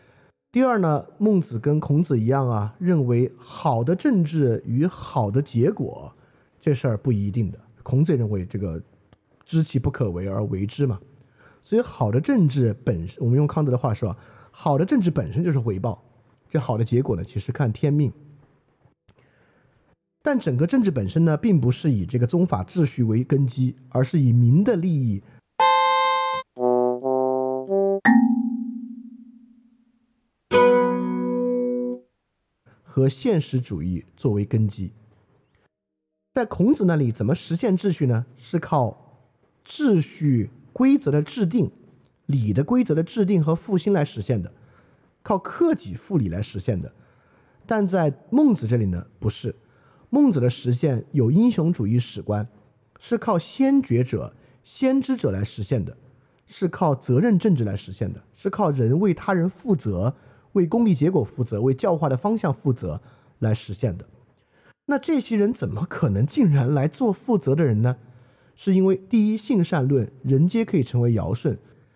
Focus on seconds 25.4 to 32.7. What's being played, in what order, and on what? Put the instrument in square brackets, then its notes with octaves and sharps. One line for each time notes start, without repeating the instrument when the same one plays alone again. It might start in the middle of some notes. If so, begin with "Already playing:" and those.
[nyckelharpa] C5 [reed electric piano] A5
[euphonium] B2
C3
G3
[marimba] A3 A#3 C4
[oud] F#3 B3 B4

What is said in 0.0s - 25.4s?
第二呢，孟子跟孔子一样啊，认为好的政治与好的结果这事儿不一定的。孔子也认为这个知其不可为而为之嘛，所以好的政治本身，我们用康德的话说，好的政治本身就是回报。这好的结果呢，其实看天命。但整个政治本身呢，并不是以这个宗法秩序为根基，而是以民的利益